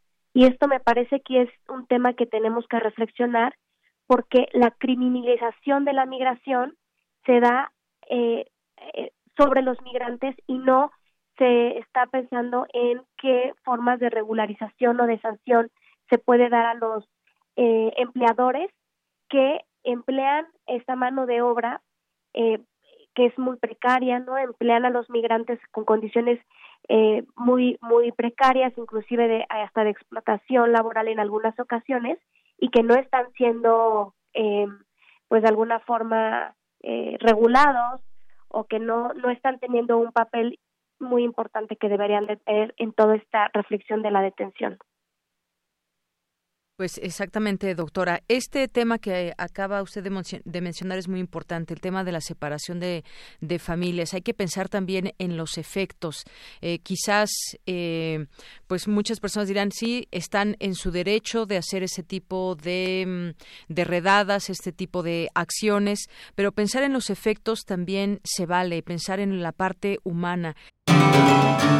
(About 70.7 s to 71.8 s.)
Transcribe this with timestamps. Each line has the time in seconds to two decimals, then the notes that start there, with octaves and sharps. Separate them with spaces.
70.88 D3 F3 G3 B3 C4 D4
71.00 F#5
71.13 C#3 E4 B4 G5 B5
71.26 C#4 E5 C6
71.42 A3
71.59 D3 D4 A#4 C#5 D5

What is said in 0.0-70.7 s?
Y esto me parece que es un tema que tenemos que reflexionar porque la criminalización de la migración se da eh, eh sobre los migrantes y no se está pensando en qué formas de regularización o de sanción se puede dar a los eh, empleadores que emplean esta mano de obra eh, que es muy precaria, ¿no? Emplean a los migrantes con condiciones eh, muy muy precarias, inclusive de hasta de explotación laboral en algunas ocasiones y que no están siendo pues de alguna forma regulados o que no no están teniendo un papel muy importante que deberían de tener en toda esta reflexión de la detención. Pues exactamente, doctora. Este tema que acaba usted de, mencionar es muy importante, el tema de la separación de, familias. Hay que pensar también en los efectos. Eh, quizás, eh, pues muchas personas dirán, sí, están en su derecho de hacer ese tipo de, mm, de redadas, este tipo de acciones, pero pensar en los efectos también se vale, pensar en la parte humana,